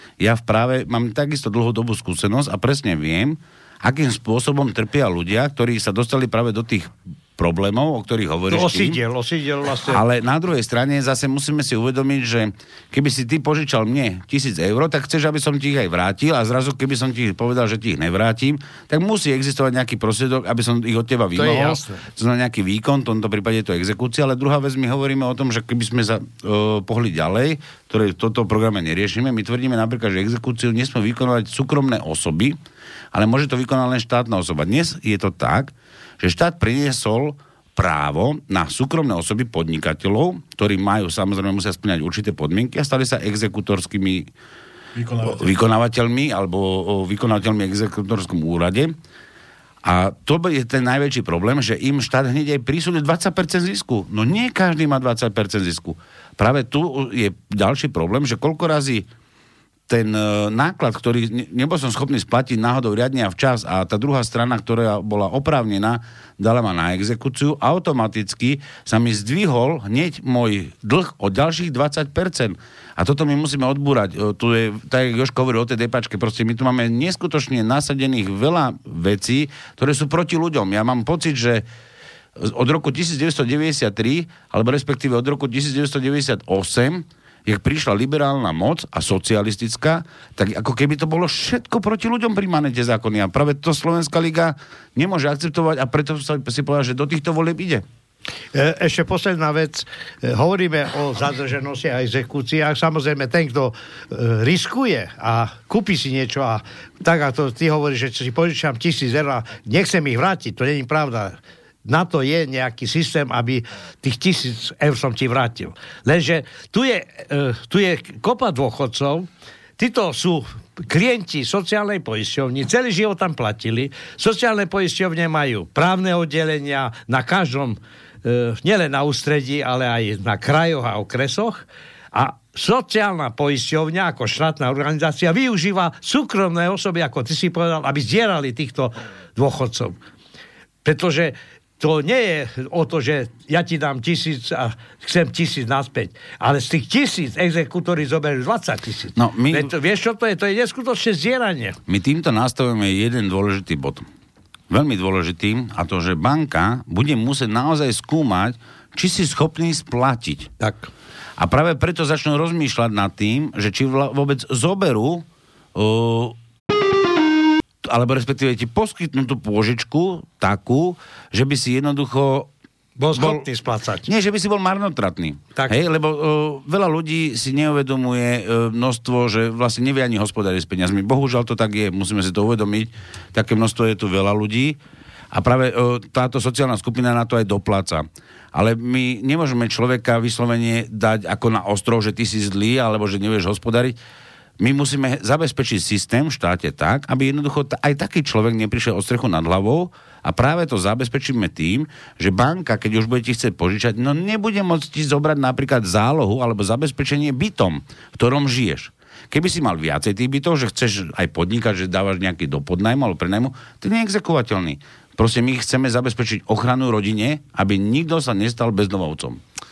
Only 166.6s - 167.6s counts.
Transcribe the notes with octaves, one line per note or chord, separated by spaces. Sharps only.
G#4
G4
G4
F4
D#4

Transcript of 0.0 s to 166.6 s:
Ja v práve mám takisto dlhodobú skúsenosť a presne viem, akým spôsobom trpia ľudia, ktorí sa dostali práve do tých problémov, o ktorých hovoríš to osídel, osídel vlastne. Ale na druhej strane zase musíme si uvedomiť, že keby si ty požičal mne tisíc eur, tak chceš, aby som ti ich aj vrátil a zrazu keby som ti povedal, že ti ich nevrátim, tak musí existovať nejaký prostriedok, aby som ich od teba vymohol. To, to znamená nejaký výkon, v tomto prípade je to exekúcia, ale druhá vec my hovoríme o tom, že keby sme sa uh, pohli ďalej, ktoré v tomto programe neriešime, my tvrdíme napríklad, že exekúciu nesme vykonávať súkromné osoby, ale môže to vykonať len štátna osoba. Dnes je to tak, že štát priniesol právo na súkromné osoby podnikateľov, ktorí majú, samozrejme, musia splňať určité podmienky a stali sa exekutorskými Vykonávateľ. vykonávateľmi alebo vykonávateľmi exekutorskom úrade. A to je ten najväčší problém, že im štát hneď aj prísudí 20% zisku. No nie každý má 20% zisku. Práve tu je ďalší problém, že koľko razy ten e, náklad, ktorý nebol som schopný splatiť náhodou riadne a včas a tá druhá strana, ktorá bola oprávnená, dala ma na exekúciu, automaticky sa mi zdvihol hneď môj dlh o ďalších 20%. A toto my musíme odbúrať. E, tu je, tak jak Joško hovorí o tej depačke, proste my tu máme neskutočne nasadených veľa vecí, ktoré sú proti ľuďom. Ja mám pocit, že od roku 1993, alebo respektíve od roku 1998 jak prišla liberálna moc a socialistická, tak ako keby to bolo všetko proti ľuďom príjmané tie zákony. A práve to Slovenská liga nemôže akceptovať a preto sa si povedal, že do týchto volieb ide. E, ešte posledná vec. E, hovoríme o zadrženosti a exekúciách. Samozrejme, ten, kto e, riskuje a kúpi si niečo a tak ako ty hovoríš, že si požičam tisíc eur a nechcem ich vrátiť, to je pravda na to je nejaký systém, aby tých tisíc eur som ti vrátil. Lenže tu je, uh, tu je kopa dôchodcov, títo sú klienti sociálnej poisťovni, celý život tam platili. Sociálne poisťovne majú právne oddelenia na každom, uh, nielen na ústredí, ale aj na krajoch a okresoch. A sociálna poisťovňa ako štátna organizácia využíva súkromné osoby, ako ty si povedal, aby zdierali týchto dôchodcov. Pretože to nie je o to, že ja ti dám tisíc a chcem tisíc naspäť. Ale z tých tisíc exekútory zoberú 20 tisíc. No, my- Veď to, vieš, čo to je? To je neskutočné zdieranie. My týmto nastavujeme jeden dôležitý bod. Veľmi dôležitý, a to, že banka bude musieť naozaj skúmať, či si schopný splatiť. Tak. A práve preto začnú rozmýšľať nad tým, že či vôbec zoberú, uh,